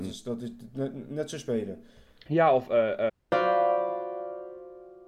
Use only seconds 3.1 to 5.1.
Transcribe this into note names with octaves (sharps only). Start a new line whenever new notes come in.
F4 F#4 C5 D5 F5 B5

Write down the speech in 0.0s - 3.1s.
is, dat is net, net zo spelen. Ja, of eh,